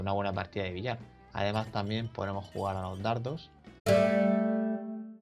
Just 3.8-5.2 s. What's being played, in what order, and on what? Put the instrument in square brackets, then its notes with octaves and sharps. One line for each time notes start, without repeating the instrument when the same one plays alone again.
[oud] G3 A3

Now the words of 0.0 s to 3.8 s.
una buena partida de billar. Además también podremos jugar a los dardos.